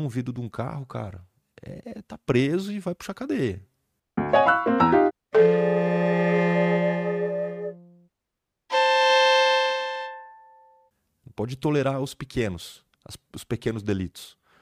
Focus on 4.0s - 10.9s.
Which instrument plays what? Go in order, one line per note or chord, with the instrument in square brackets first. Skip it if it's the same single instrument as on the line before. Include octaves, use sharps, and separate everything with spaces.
[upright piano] D2
C#5 D#5 F#5 G#5
F5 B5 C#6 E6 F#6
A#3 C4
E2 A#5 E6
D#4 F4 G4
[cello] F3 [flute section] G#4 D5 [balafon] A4
[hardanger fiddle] C5 A5